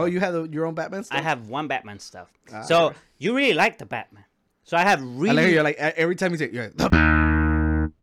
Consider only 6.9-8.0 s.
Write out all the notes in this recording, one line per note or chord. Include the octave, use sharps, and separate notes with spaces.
D#2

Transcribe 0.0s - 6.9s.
Oh, you have a, your own Batman stuff. I have one Batman stuff. Ah, so okay. you really like the Batman. So I have I really like you're like every time you say you're like, the